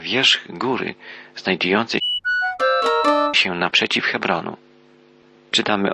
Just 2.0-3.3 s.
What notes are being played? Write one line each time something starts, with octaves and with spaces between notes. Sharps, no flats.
F#7
F#6
F#5
C5 D5 F5 E6
A#4 C#5 D#5 A#5
D4 D5 D#5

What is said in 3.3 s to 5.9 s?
się naprzeciw Hebronu. Czytamy